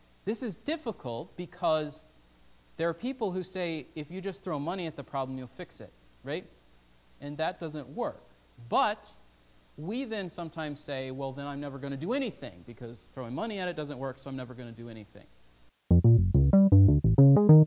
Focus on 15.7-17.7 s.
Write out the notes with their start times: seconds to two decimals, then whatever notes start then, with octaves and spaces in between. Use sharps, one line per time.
15.91 F2
16.04 A#2
16.18 F#1
16.34 C#2
16.53 G3
16.72 G2
16.88 D2
17.04 A1
17.18 C#3
17.36 G#3
17.49 D#3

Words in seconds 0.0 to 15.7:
this is difficult because there are people who say if you just throw money at the problem, you'll fix it, right? And that doesn't work. But we then sometimes say, well, then I'm never going to do anything because throwing money at it doesn't work, so I'm never going to do anything.